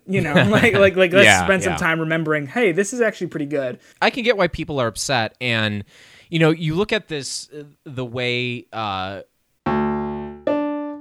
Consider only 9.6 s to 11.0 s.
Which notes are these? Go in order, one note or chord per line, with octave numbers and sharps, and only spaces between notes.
D2
D4